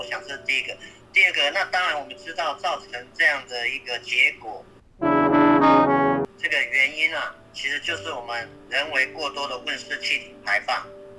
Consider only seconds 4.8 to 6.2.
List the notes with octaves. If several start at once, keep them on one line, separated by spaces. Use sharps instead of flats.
E2 C#3 F#3 D4 E4
D4 E4
C#4 D#4
C#4